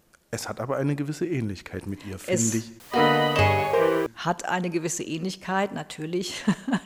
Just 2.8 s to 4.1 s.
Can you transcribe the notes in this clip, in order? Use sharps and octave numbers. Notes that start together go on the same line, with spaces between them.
D3 A#3 B3 F#4 D#5 B5
G2 G#4 C#5 D#5 E7
E3 G4 A#4 C5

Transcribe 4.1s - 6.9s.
Es hat eine gewisse Ähnlichkeit, natürlich.